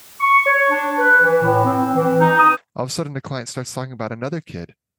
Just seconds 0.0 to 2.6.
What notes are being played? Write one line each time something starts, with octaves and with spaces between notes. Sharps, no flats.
C#6
C#5
D4
B4
E3
A2
C4
E3
D#4
D#6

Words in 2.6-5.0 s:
All of a sudden, the client starts talking about another kid